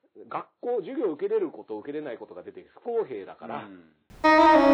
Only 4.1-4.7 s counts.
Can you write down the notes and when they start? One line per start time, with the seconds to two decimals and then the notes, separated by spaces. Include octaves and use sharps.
4.24 D#4
4.39 E4
4.47 D#4
4.55 C#4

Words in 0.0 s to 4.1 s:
学校、授業を受けれること、受けれないことが出て不公平だから、うん。